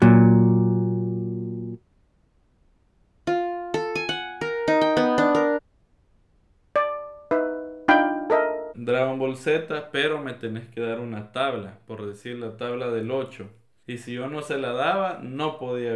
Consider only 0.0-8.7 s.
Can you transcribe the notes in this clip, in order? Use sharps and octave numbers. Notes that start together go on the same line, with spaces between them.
A#2 F#3
F4
A4
G#5
F#5
A#4
D#4
G5
B3
D4
A#4
D5
D#4 B4 E5
D4 D#4 F4 F5 G5 B5
A4 A#4 D#5 E5